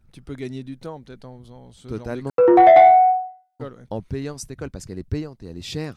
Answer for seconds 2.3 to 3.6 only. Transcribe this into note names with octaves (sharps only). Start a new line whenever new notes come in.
B4
F4
F#5
E5
F#5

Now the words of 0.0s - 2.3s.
Tu peux gagner du temps peut-être en faisant ce Totalement.